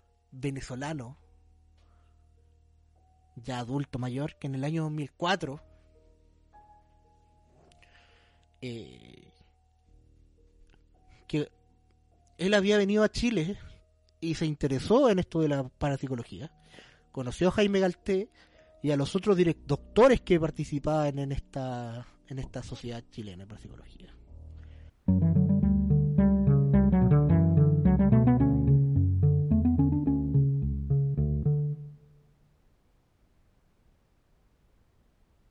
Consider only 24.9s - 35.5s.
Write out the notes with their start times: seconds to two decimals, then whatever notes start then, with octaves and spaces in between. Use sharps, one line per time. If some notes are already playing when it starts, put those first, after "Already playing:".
25.08 F#2 F#3
25.22 E3
25.35 D3 F#3
25.49 G3
25.62 D2 G3
25.90 D3
26.18 C#2 G3
26.47 C#3
26.73 C#2 G3
26.92 F#3
27.01 B2
27.11 D3
27.29 F#2 E3
27.57 D3
27.85 C#2 F#3
27.99 G3
28.12 B2 A3
28.27 B3
28.40 D2 C#4
28.67 C#3
28.96 F#2
29.23 D3
29.50 E2 A3
29.65 B3
29.78 D3 C#4
29.92 D4
30.06 D2 C#4
30.34 C#3
30.62 C#2
30.90 C#3
31.17 D2
31.45 D3